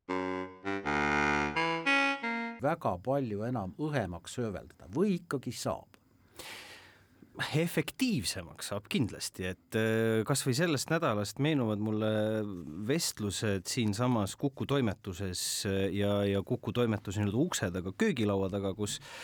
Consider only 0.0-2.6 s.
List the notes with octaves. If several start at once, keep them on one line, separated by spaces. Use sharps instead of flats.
F#2
G2
D2
E3
C#4
A#3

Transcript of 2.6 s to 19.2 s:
väga palju enam õhemaks hööveldada või ikkagi saab? efektiivsemaks saab kindlasti, et äh, kasvõi sellest nädalast meenuvad mulle vestlused siinsamas Kuku toimetuses äh, ja, ja Kuku toimetuse nii-öelda ukse taga, köögilaua taga, kus